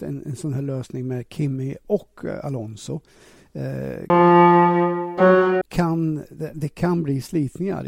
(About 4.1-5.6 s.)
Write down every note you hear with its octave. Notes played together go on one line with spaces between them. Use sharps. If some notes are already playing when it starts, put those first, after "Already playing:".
Already playing: F3
F#3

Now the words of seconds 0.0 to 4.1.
en, en sån här lösning med Kimi och eh, Alonso eh,